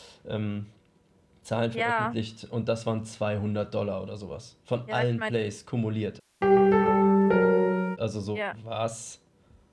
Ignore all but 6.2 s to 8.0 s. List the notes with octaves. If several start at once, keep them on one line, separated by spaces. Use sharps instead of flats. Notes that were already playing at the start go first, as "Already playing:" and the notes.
G3 G4
G4
A4
G3 A4
F#3 A#4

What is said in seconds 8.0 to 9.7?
Also so, ja. was?